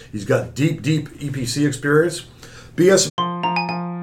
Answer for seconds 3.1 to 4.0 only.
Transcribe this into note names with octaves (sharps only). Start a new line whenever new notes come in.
F3 C6
F3 A#5
G#5
F3 G#5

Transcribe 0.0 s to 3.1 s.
He's got deep, deep EPC experience. BS